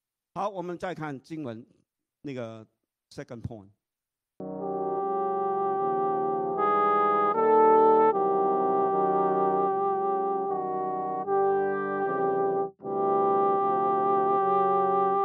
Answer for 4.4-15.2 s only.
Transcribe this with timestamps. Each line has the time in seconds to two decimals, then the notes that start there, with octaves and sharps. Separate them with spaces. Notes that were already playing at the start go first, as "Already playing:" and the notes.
Already playing: F#2 D#3 F#3
4.60 G4
4.99 C#2 C#3 F#3
5.77 D#2 C#3 F3
6.55 G#2 E3 G3 G#4
7.33 D#2 D#3 G3 A4
8.12 C2 C3 D#3 F#3 G4
8.89 F#2 D#3 F#3
9.69 C#2 C#3 F#3
10.46 F#2 D#3 G3 F#4
11.24 G2 D3 G3 G4
12.03 F2 C#3 E3 G3
12.81 D2 C3 E3 G3 G4
13.59 D2 C3 F3
14.38 F#2 C#3 F#3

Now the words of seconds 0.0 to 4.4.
好，我们再看经文那个 second point。